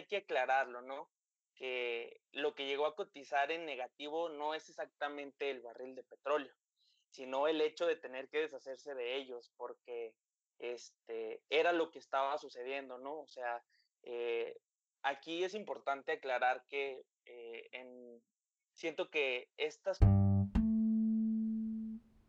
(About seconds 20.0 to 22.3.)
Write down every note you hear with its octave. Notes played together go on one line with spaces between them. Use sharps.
G2
A3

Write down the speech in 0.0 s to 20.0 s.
que aclararlo, ¿no? Que lo que llegó a cotizar en negativo no es exactamente el barril de petróleo, sino el hecho de tener que deshacerse de ellos, porque este, era lo que estaba sucediendo, ¿no? O sea, eh, aquí es importante aclarar que eh, en, siento que estas